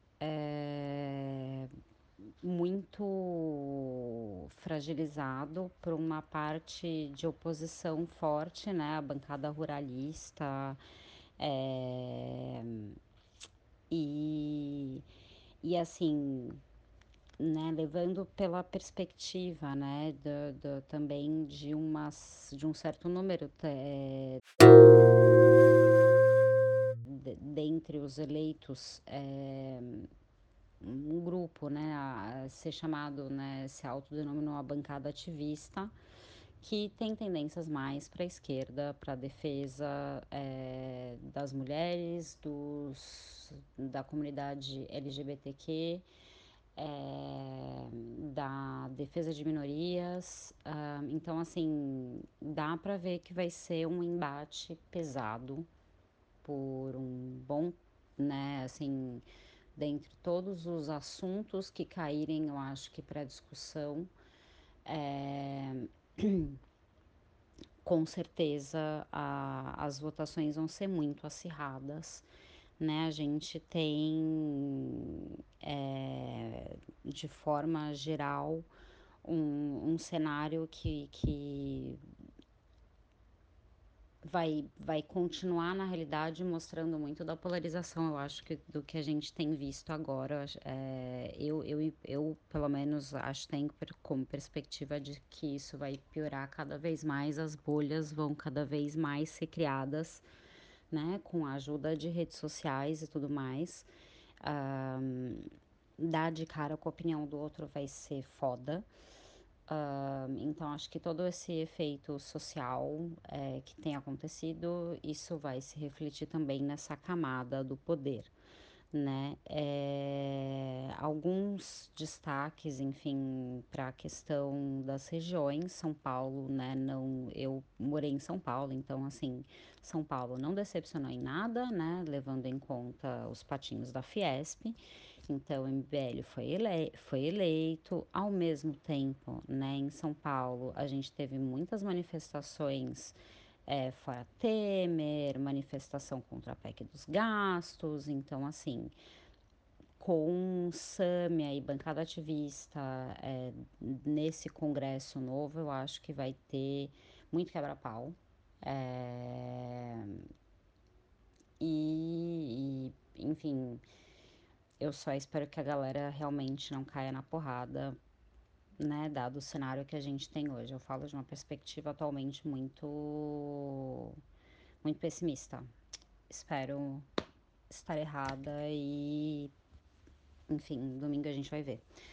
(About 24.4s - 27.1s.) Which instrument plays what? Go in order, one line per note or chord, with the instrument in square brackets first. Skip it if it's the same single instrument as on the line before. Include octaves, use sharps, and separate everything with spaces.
[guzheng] A#2 [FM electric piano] E4 F#4 [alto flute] C5